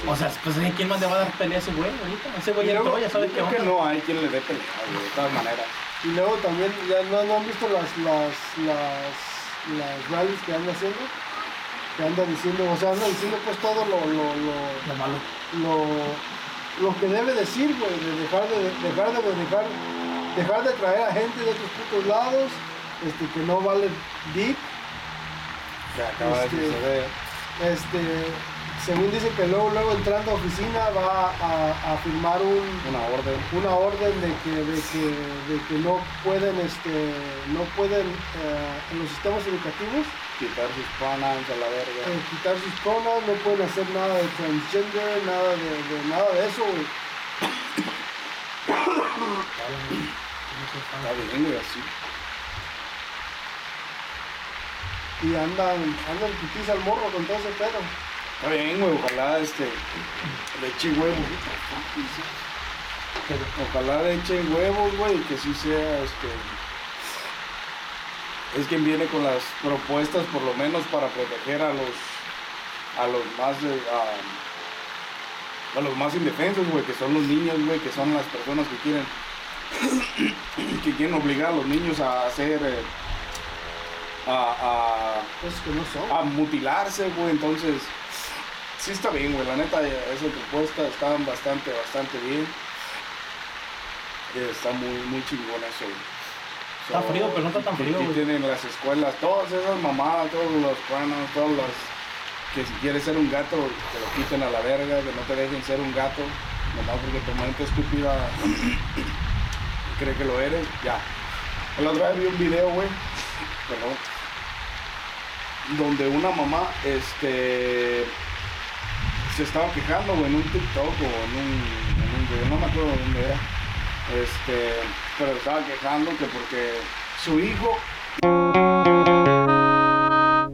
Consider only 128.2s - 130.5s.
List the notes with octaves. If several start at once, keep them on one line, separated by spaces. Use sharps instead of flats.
F3 C#4
F#3
F3
F3
C#3
D#4
D#4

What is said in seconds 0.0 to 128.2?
O sea, pues ¿quién más le va a dar pelea a ese güey ahorita? Ese güey ya entró, ya sabe yo qué creo que no hay quien le dé pelea, güey, de todas maneras. Y luego también, ya no, no han visto las, las, las, las rallies que anda haciendo, que anda diciendo, o sea, anda diciendo pues todo lo, lo, lo, Lo malo. lo, lo que debe decir, güey, de dejar de, dejar de dejar, dejar de traer a gente de otros putos lados, este, que no vale deep, Que acaba Este- de suceder. este, según dice que luego, luego entrando a oficina va a, a firmar un, Una orden. una orden de que, de que, de que no pueden, este, no pueden eh, en los sistemas educativos Quitar sus panas a la verga. eh, quitar sus pronombres, no pueden hacer nada de transgender, nada de, de- nada de eso, güey. Está bien, así. Y andan, andan pitiza al morro con todo ese pedo. Está bien, güey, ojalá este. Le eche huevos. Ojalá le echen huevos, güey, que sí sea este. Es quien viene con las propuestas, por lo menos, para proteger a los. a los más. a, a los más indefensos, güey, que son los niños, güey, que son las personas que quieren. que quieren obligar a los niños a hacer. eh, a, a Cosas que no son. a mutilarse, güey. Entonces, sí está bien, güey. La neta, esa propuesta está bastante, bastante bien. Eh, Está muy, muy chingón eso, güey. Está frío, pero no está tan frío, güey. tienen las escuelas, todas esas mamadas, todos los planos, todos los que si quieres ser un gato, te lo quiten a la verga, que no te dejen ser un gato, nomás porque tu mente estúpida cree que lo eres, ya. El otro día vi un video, güey, perdón, donde una mamá, este, se estaba quejando, en un TikTok o en un, en un no me acuerdo dónde era, este, pero estaba quejando que porque su hijo